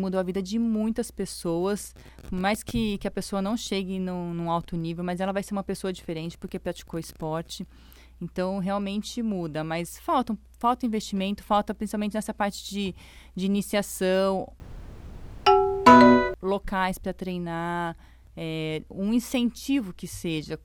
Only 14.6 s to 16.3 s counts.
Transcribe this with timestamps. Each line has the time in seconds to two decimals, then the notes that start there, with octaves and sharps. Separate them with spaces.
15.46 G4 F#5 G#5
15.86 B2 F#4 B4 E5 B5 D#6
16.01 D5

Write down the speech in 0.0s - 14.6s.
mudou a vida de muitas pessoas. Por mais que, que a pessoa não chegue num, num alto nível, mas ela vai ser uma pessoa diferente porque praticou esporte. Então, realmente muda. Mas falta, falta investimento, falta principalmente nessa parte de, de iniciação,